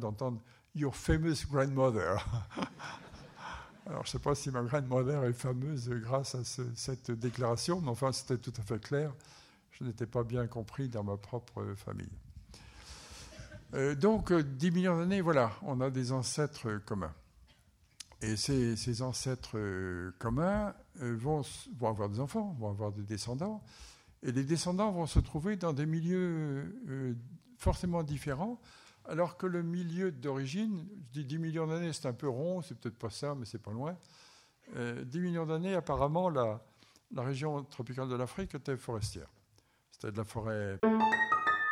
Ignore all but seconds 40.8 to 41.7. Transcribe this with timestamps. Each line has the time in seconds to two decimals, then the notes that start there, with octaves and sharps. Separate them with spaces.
40.83 A3
41.00 A5
41.12 A#6
41.32 D#6
41.47 A6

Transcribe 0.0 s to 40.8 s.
d'entendre Your famous grandmother. Alors, je ne sais pas si ma grandmother est fameuse grâce à cette déclaration, mais enfin, c'était tout à fait clair. Je n'étais pas bien compris dans ma propre famille. Euh, donc, 10 millions d'années, voilà, on a des ancêtres communs. Et ces, ancêtres euh, communs euh, vont, avoir des enfants, vont avoir des descendants. Et les descendants vont se trouver dans des milieux forcément différents alors que le milieu d'origine, je dis 10 millions d'années, c'est un peu rond, c'est peut-être pas ça, mais c'est pas loin. 10 euh, millions d'années, apparemment, la, région tropicale de l'Afrique était forestière. C'était de la forêt